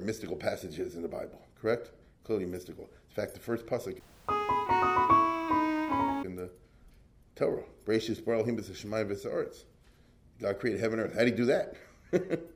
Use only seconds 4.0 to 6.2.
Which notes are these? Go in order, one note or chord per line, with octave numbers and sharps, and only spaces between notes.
G#4 D#6
B5
F#4 A#5
D#6
B5
E4 C#6
D#4 B5
C#4 B5
A#5
G#5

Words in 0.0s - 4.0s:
mystical passages in the Bible, correct? Clearly mystical. In fact, the first pasuk